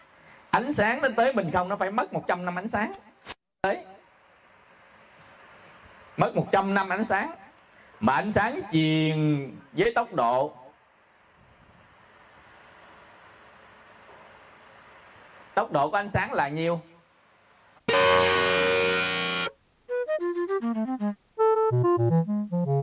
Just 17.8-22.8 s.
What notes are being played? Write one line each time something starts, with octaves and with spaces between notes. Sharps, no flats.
A#4 C#5
B4
D#5
F4
F4
G4
A#3
A3
C4
G#3
A4
A4
B2
F4
A#2
E3
G#3
F3
C#3